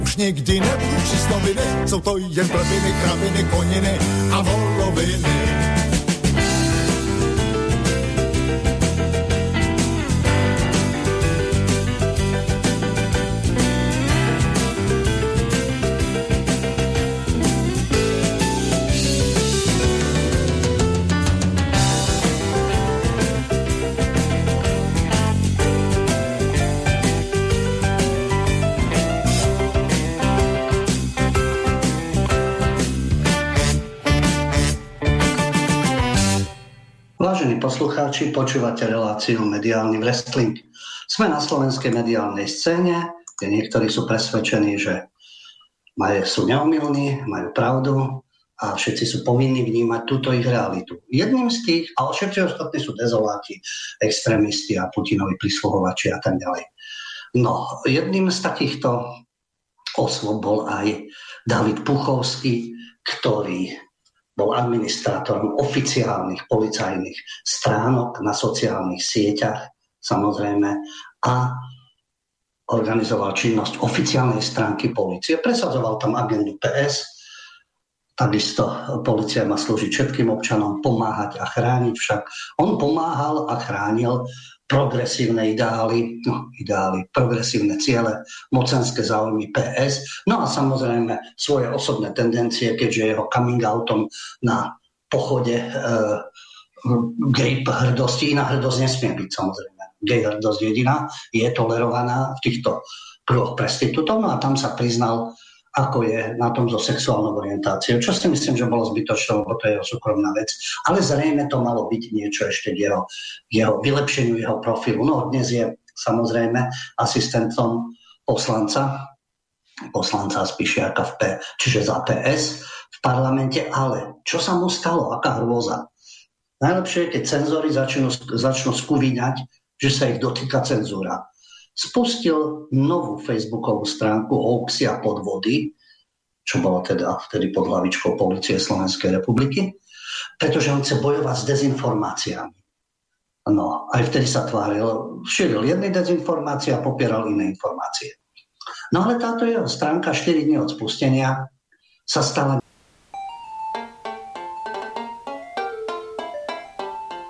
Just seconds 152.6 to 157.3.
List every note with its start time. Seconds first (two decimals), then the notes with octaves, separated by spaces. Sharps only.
153.14 G5
153.29 A#5
153.44 A5
153.59 A5
153.75 A#3
154.05 A3 G5
154.35 F3 A5
154.57 A5
154.66 A3
154.74 G3
154.77 A5
154.82 A3
154.96 A#3 A#5
155.27 C#4 E5
155.42 F5
155.57 G4 A#4
155.72 A4
155.88 F4 A4
156.03 A4
156.19 E4 F5
156.34 D5
156.49 E4 F5
156.65 G5
156.79 G3 A5
156.95 A5
157.11 F3 A5